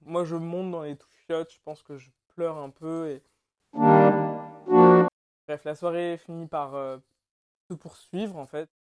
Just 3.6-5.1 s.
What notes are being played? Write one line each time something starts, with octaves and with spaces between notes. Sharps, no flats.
D#3 G3 A#3 D4
F3 A#3 D4 F#4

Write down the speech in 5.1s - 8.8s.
bref, la soirée finit par se poursuivre en fait.